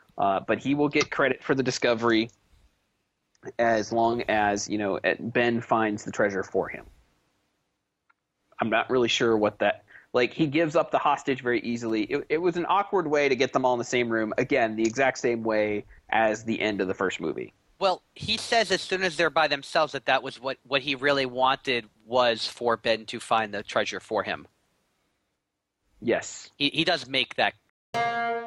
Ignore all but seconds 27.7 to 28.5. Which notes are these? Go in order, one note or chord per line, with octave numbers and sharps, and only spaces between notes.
A#3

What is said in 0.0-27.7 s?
uh, but he will get credit for the discovery as long as you know Ben finds the treasure for him. I'm not really sure what that like he gives up the hostage very easily. It, it was an awkward way to get them all in the same room. Again, the exact same way as the end of the first movie. Well, he says as soon as they're by themselves that that was what what he really wanted was for Ben to find the treasure for him. Yes. He he does make that